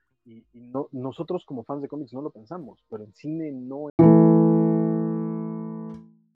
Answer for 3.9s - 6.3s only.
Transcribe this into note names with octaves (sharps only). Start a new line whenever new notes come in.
E3 A3